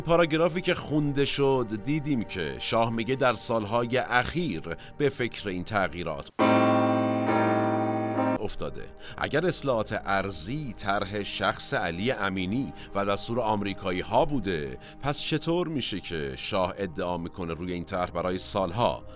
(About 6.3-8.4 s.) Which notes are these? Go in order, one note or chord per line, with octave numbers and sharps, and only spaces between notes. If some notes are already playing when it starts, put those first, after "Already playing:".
A2 G3 C4 D#4
A2 G3 C4 D#4
A2 G3 C4 D#4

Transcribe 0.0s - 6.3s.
پاراگرافی که خونده شد دیدیم که شاه میگه در سالهای اخیر به فکر این تغییرات